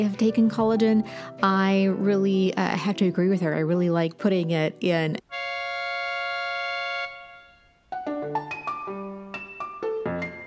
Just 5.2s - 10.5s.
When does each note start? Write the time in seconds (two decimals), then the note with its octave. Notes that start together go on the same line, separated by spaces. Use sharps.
5.31 C#5 F5
7.92 F#5
8.07 D4
8.22 D3
8.35 A5
8.51 D#7
8.67 D6
8.87 G3
9.34 E7
9.60 D6
9.83 A4
10.06 F2
10.22 C7